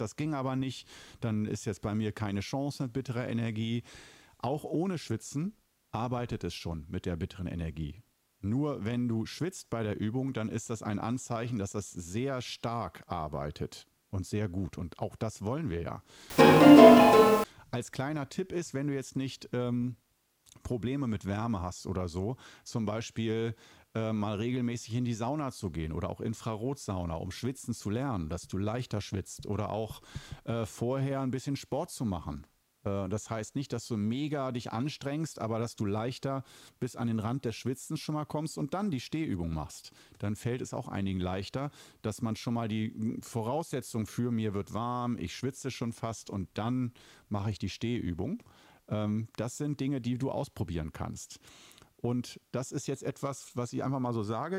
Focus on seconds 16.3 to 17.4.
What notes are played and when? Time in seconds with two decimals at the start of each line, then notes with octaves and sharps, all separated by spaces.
16.38 D#3 C4 F#4 A#4 D5 G#5
16.60 D4 F5
16.76 B1 B3 A4 E5 F5 C6
16.97 D5 G#5
17.13 G#3 A4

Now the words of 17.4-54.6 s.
Als kleiner Tipp ist, wenn du jetzt nicht ähm, Probleme mit Wärme hast oder so, zum Beispiel äh, mal regelmäßig in die Sauna zu gehen oder auch Infrarotsauna, um schwitzen zu lernen, dass du leichter schwitzt oder auch äh, vorher ein bisschen Sport zu machen. Äh, das heißt nicht, dass du mega dich anstrengst, aber dass du leichter bis an den Rand des Schwitzens schon mal kommst und dann die Stehübung machst. Dann fällt es auch einigen leichter, dass man schon mal die Voraussetzung für mir wird warm, ich schwitze schon fast und dann mache ich die Stehübung. Ähm, das sind Dinge, die du ausprobieren kannst. Und das ist jetzt etwas, was ich einfach mal so sage.